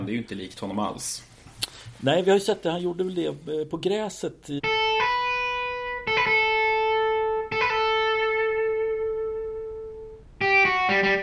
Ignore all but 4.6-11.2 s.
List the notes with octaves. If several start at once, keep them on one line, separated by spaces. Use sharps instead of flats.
A4
B4
A4
B4
A4
A4
B4
A4
G4
F#4
G3
G3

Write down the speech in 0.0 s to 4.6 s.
Det är ju inte likt honom alls. Nej, vi har ju sett det. Han gjorde väl det eh, på gräset.